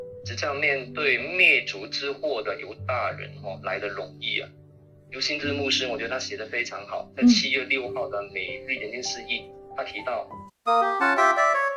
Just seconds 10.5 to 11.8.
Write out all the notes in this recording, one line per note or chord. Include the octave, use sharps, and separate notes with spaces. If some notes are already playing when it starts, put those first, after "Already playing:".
A#3 D#6
G4
C#4 F4 F#5 A5
F4 G4 E5 G5
D5 E5
C#5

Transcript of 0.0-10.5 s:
即将面对灭族之祸的犹大人哦，来的容易啊。尤新之牧师，我觉得他写的非常好，在七月六号的每日研经释义，他提到